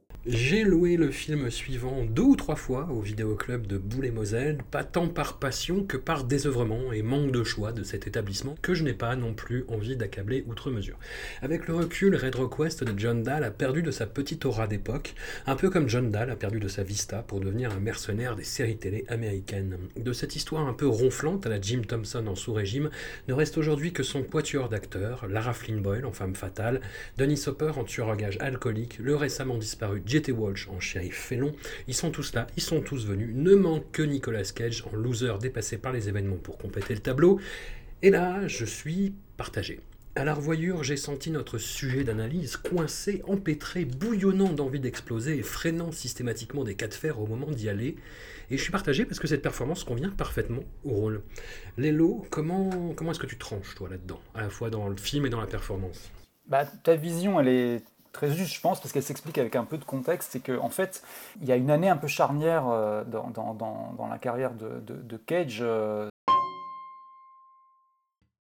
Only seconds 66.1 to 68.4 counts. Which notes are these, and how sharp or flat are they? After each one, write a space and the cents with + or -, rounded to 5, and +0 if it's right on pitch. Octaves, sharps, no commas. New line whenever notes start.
C6 +15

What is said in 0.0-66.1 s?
J'ai loué le film suivant deux ou trois fois au vidéoclub de Boulay-Moselle, pas tant par passion que par désœuvrement et manque de choix de cet établissement que je n'ai pas non plus envie d'accabler outre mesure. Avec le recul, Red Rock West de John Dahl a perdu de sa petite aura d'époque, un peu comme John Dahl a perdu de sa vista pour devenir un mercenaire des séries télé américaines. De cette histoire un peu ronflante à la Jim Thompson en sous-régime, ne reste aujourd'hui que son quatuor d'acteurs, Lara Flynn Boyle en femme fatale, Denis Hopper en tueur à gage alcoolique, le récemment disparu J.T. Walsh en shérif félon, ils sont tous là, ils sont tous venus, ne manque que Nicolas Cage en loser dépassé par les événements pour compléter le tableau, et là, je suis partagé. À la revoyure, j'ai senti notre sujet d'analyse coincé, empêtré, bouillonnant d'envie d'exploser et freinant systématiquement des cas de fer au moment d'y aller. Et je suis partagé parce que cette performance convient parfaitement au rôle. Lélo, comment, comment est-ce que tu tranches, toi, là-dedans À la fois dans le film et dans la performance? Bah, Ta vision, elle est très juste, je pense, parce qu'elle s'explique avec un peu de contexte, c'est qu'en en fait, il y a une année un peu charnière euh, dans, la carrière de, Cage, euh,